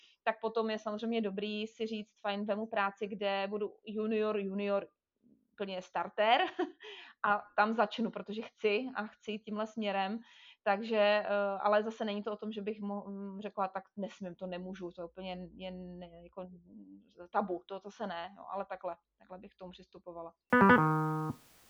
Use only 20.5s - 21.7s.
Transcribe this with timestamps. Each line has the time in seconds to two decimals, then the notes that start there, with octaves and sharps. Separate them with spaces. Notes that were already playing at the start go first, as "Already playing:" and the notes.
20.53 B3
20.61 G3
20.69 B3
20.78 D#3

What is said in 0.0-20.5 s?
tak potom je samozřejmě dobrý si říct, fajn, vemu práci, kde budu junior, junior, úplně starter a tam začnu, protože chci a chci tímhle směrem, takže, eh, ale zase není to o tom, že bych mo- mm, řekla, tak nesmím, to nemůžu, to je úplně jen jako tabu, to, to se ne, no, ale takhle, takhle bych k tomu přistupovala.